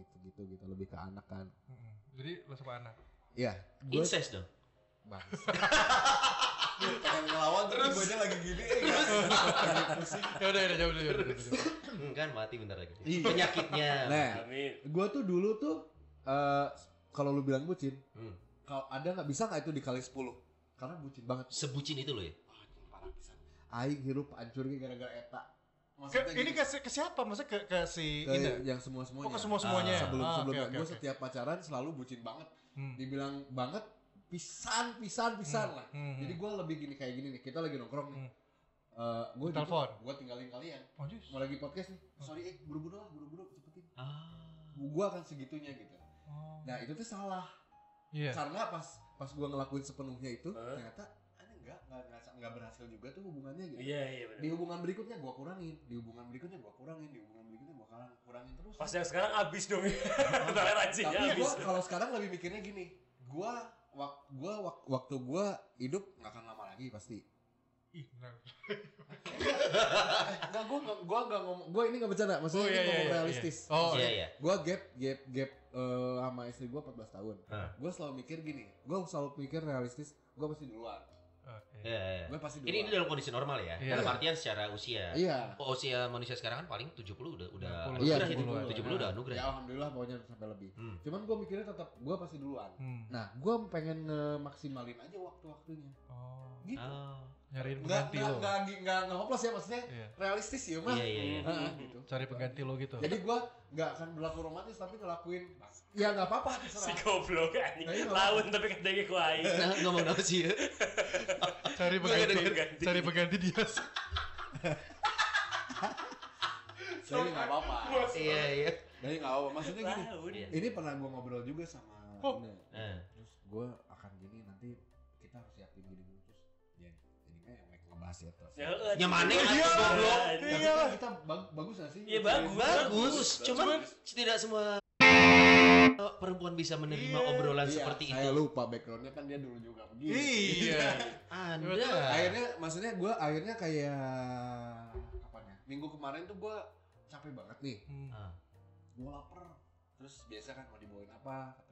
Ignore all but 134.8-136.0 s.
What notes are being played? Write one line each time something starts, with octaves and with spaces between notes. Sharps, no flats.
C4 A4